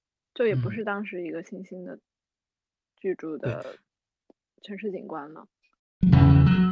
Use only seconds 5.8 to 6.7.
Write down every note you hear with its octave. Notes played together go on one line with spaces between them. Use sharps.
F#3
E2 C#3 E3
E3
F#3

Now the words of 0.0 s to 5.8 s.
就也不是当时一个新兴的居住的城市景观了。嗯、